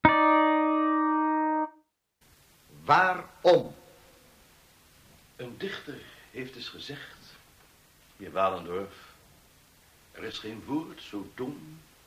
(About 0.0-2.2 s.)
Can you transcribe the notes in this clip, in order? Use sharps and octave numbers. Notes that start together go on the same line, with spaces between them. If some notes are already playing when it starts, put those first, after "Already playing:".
D#4 D5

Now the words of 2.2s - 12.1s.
Waarom? Een dichter heeft eens gezegd, heer Walendorf, er is geen woord zo dom